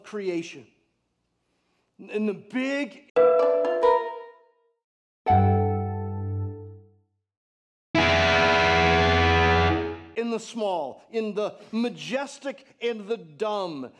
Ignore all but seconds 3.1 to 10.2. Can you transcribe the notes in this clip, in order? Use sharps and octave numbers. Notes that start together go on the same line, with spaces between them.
A#3 B4 E5
D4 D5
F4
A#4 B4
G2 E4 A4 F#5 G5
E4 G#4